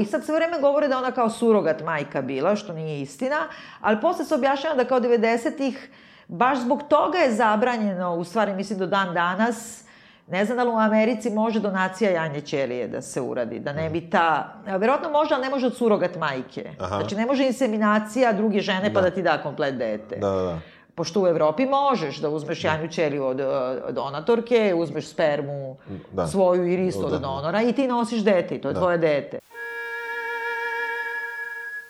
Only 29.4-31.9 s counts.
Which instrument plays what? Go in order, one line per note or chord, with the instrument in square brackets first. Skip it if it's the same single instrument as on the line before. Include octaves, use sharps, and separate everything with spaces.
[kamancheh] A#4 [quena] G#6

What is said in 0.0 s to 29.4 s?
I sad sve vreme govore da ona kao surogat majka bila, što nije istina, ali posle se objašnjava da kao 90-ih, baš zbog toga je zabranjeno, u stvari mislim do dan danas, ne znam da li u Americi može donacija janje ćelije da se uradi, da ne bi ta... Verovatno može, ali ne može od surogat majke. Aha. Znači ne može inseminacija druge žene pa da ti da komplet dete. Da, da, da. Pošto u Evropi možeš da uzmeš janju ćeliju od, od donatorke, uzmeš spermu Da. svoju i ristu Da. od donora i ti nosiš dete i to je tvoje dete.